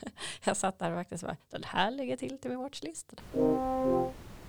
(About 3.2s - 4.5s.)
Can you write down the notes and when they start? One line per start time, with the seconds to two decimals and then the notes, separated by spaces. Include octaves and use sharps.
3.34 C3 D#3 C4
3.85 C3 F3